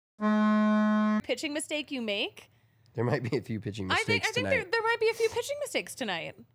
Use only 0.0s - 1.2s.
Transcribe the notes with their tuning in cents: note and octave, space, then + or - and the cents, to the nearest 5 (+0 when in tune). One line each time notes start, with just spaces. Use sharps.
G#3 +45